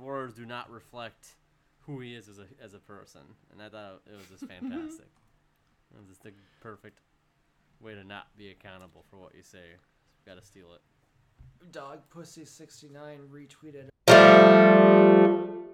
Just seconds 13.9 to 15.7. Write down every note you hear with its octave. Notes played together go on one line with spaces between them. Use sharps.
F3 G3 A3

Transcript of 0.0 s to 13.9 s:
words do not reflect who he is as a as a person, and I thought it was just fantastic. it was just the perfect way to not be accountable for what you say. you Got to steal it. Dog Pussy 69 retweeted